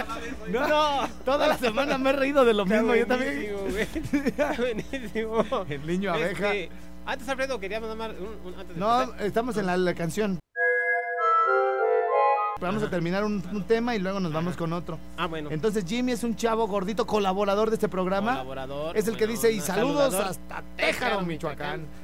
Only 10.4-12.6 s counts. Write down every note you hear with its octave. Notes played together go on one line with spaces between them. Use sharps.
B4 F5 G#6
A#4 E5 C6 E6
G4 C5 F6
A4 B4 F5
C#5 E5 G#5 C6
D#6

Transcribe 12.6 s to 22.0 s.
pero Vamos a terminar un, un tema y luego nos vamos con otro. Ah, bueno. Entonces Jimmy es un chavo gordito colaborador de este programa. Colaborador. Es el que dice y saludos hasta Téjaro, Michoacán.